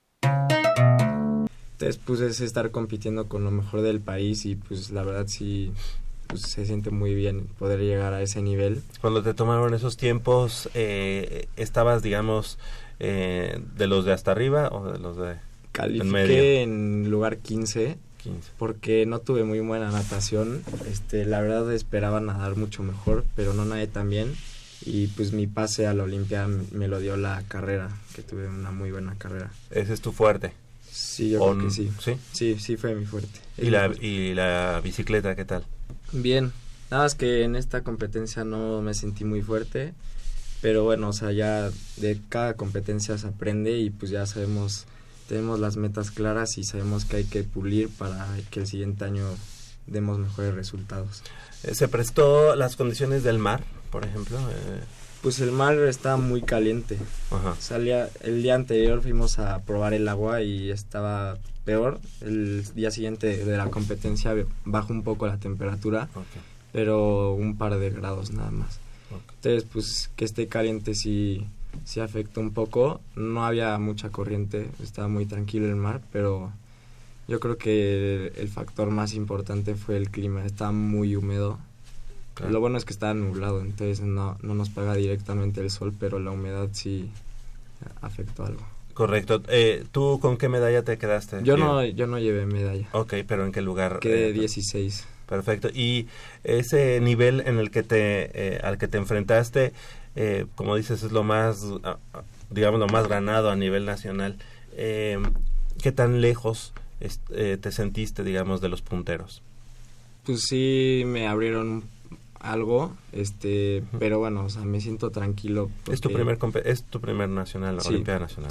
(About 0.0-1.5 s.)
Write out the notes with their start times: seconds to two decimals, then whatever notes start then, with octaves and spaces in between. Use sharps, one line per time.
0.23 C#3
0.50 D#4
0.64 E5
0.76 B2
0.99 D2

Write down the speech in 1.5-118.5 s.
Entonces pues es estar compitiendo con lo mejor del país y pues la verdad sí pues, se siente muy bien poder llegar a ese nivel. Cuando te tomaron esos tiempos, eh, ¿estabas digamos eh, de los de hasta arriba o de los de... Califiqué en, en lugar 15 porque no tuve muy buena natación. Este, la verdad esperaba nadar mucho mejor, pero no nadé tan bien. Y pues mi pase a la Olimpia me lo dio la carrera, que tuve una muy buena carrera. ¿Ese es tu fuerte? Sí, yo creo que sí. sí. Sí, sí fue mi fuerte. ¿Y la, ¿Y la bicicleta qué tal? Bien. Nada más que en esta competencia no me sentí muy fuerte. Pero bueno, o sea, ya de cada competencia se aprende y pues ya sabemos tenemos las metas claras y sabemos que hay que pulir para que el siguiente año demos mejores resultados. Eh, ¿Se prestó las condiciones del mar, por ejemplo? Eh, Pues el mar está muy caliente. Ajá. Salía el día anterior fuimos a probar el agua y estaba peor. El día siguiente de la competencia bajó un poco la temperatura, pero un par de grados nada más. Entonces, pues que esté caliente sí, sí afecta un poco. No había mucha corriente, estaba muy tranquilo el mar, pero yo creo que el, factor más importante fue el clima. Estaba muy húmedo. Lo bueno es que estaba nublado, entonces no, no nos pega directamente el sol, pero la humedad sí afectó algo. Correcto. Eh, ¿Tú con qué medalla te quedaste? Yo no, yo no llevé medalla. Ok, pero ¿en qué lugar? Quedé 16. Eh, perfecto. Y ese nivel en el que te, eh, al que te enfrentaste, como dices, es lo más, digamos, lo más ganado a nivel nacional. ¿Qué tan lejos te sentiste, digamos, de los punteros? Pues sí, me abrieron algo, este, pero bueno, o sea, me siento tranquilo. Es tu primer es tu primer nacional, la Olimpiada Nacional.